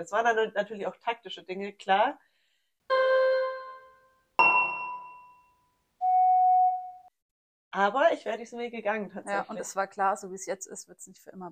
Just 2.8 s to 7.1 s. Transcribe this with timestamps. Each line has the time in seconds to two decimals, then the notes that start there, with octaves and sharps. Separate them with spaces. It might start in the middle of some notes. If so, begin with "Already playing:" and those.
2.90 C5
4.39 B5
6.01 F#5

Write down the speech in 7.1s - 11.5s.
Aber ich wäre diesen Weg gegangen tatsächlich. Ja, und es war klar, so wie es jetzt ist, wird es nicht für immer